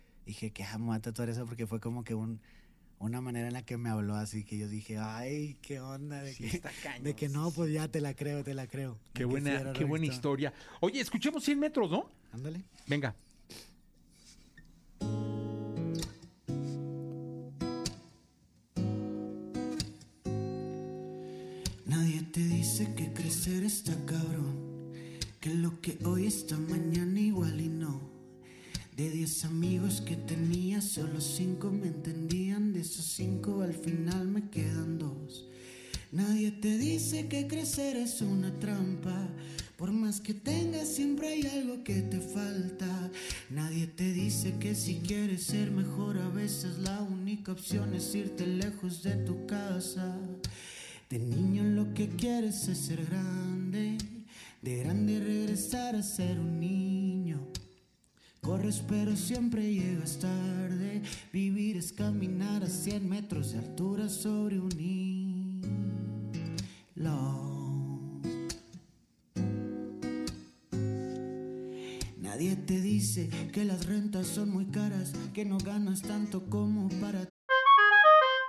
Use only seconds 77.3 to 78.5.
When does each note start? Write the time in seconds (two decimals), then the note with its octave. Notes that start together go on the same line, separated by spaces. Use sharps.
77.50 C5
77.66 C#6
77.78 G#4
77.91 G#5
78.04 D#5
78.21 C5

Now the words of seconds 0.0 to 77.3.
dije que amo a tatuar eso porque fue como que un, una manera en la que me habló así que yo dije, ay, qué onda, de, Sí, que, de no, pues ya te la creo, te la creo. Qué buena, qué buena historia. Oye, escuchemos 100 metros, ¿no? Ándale. Venga. Te dice que crecer está cabrón, que lo que hoy está mañana igual y no. De diez amigos que tenía, solo cinco me entendían, de esos cinco al final me quedan dos. Nadie te dice que crecer es una trampa, por más que tengas siempre hay algo que te falta. Nadie te dice que si quieres ser mejor a veces la única opción es irte lejos de tu casa. De niño lo que quieres es ser grande, de grande regresar a ser un niño. Corres pero siempre llegas tarde, vivir es caminar a 100 metros de altura sobre un hilo. Nadie te dice que las rentas son muy caras, que no ganas tanto como para